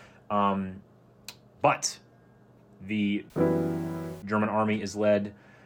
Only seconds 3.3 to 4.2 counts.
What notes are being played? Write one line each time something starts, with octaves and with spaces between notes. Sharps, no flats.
F#2 E3 G3 B3 E4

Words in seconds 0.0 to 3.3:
Um, but the